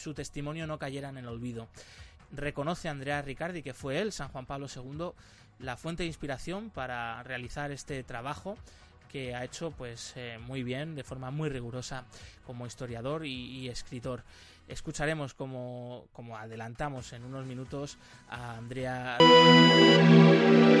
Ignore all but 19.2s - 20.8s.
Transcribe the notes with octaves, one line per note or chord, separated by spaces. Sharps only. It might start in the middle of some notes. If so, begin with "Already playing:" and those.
Already playing: E3 B3 E4 B4 B5
E3 A#3 E4 G4 C#5
A#3 D4 G4 B4 E5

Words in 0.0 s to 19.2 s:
su testimonio no cayera en el olvido. Reconoce Andrea Riccardi que fue él, San Juan Pablo II, la fuente de inspiración para realizar este trabajo que ha hecho pues eh, muy bien, de forma muy rigurosa como historiador y, escritor. Escucharemos como, como adelantamos en unos minutos a Andrea